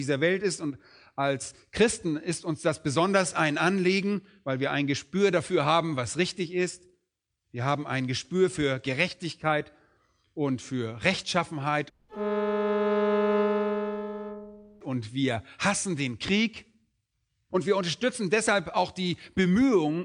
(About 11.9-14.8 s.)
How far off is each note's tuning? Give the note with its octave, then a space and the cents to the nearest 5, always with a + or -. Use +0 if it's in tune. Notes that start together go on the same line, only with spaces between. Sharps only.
G#3 +0 A4 -25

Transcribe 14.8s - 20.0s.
und wir hassen den Krieg. Und wir unterstützen deshalb auch die Bemühungen